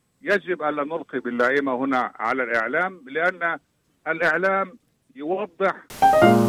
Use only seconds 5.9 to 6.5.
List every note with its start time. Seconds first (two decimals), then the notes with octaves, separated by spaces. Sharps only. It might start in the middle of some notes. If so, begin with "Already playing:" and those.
6.02 G5
6.13 D#5
6.22 A#2 G#3 F5